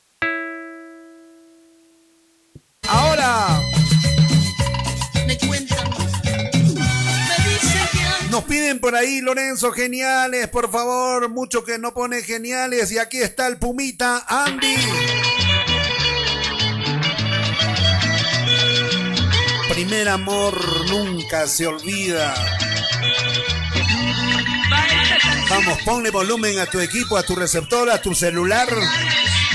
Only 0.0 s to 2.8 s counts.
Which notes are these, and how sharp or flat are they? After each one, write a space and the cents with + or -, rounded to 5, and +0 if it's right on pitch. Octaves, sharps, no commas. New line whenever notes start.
E4 +0 C#5 +0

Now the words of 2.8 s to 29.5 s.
Ahora. Me nos piden por ahí, Lorenzo, geniales, por favor. Mucho que no pone geniales. Y aquí está el Pumita, Andy. Primer amor nunca se olvida. Vamos, ponle volumen a tu equipo, a tu receptor, a tu celular.